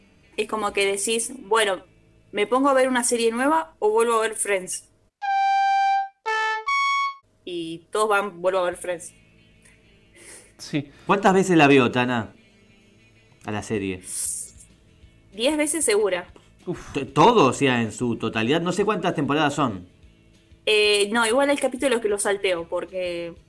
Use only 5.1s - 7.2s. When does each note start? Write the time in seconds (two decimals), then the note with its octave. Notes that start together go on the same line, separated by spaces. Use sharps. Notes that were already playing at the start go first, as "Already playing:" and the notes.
5.24 G5
6.27 A4
6.68 C#6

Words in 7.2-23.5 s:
Y todos van, vuelvo a ver Friends. Sí. ¿Cuántas veces la vio, Tana? A la serie. Diez veces segura. Uf. Todo, o sea, en su totalidad. No sé cuántas temporadas son. Eh, no, igual hay capítulos que los salteo, porque,